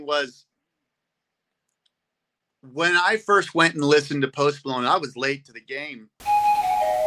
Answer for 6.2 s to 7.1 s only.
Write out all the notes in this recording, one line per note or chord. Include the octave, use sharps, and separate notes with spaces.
G#5
G#5
G#5
F#5
D#5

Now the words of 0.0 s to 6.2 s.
was when i first went and listened to post malone i was late to the game